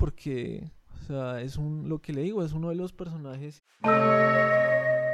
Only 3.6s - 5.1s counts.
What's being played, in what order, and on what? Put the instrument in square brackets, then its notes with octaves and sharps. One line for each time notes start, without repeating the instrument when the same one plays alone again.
[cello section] C3 C#5 [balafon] A3 A4 [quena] D#5 [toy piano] A5 E6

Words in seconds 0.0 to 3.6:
Porque o sea, es un, lo que le digo, es uno de los personajes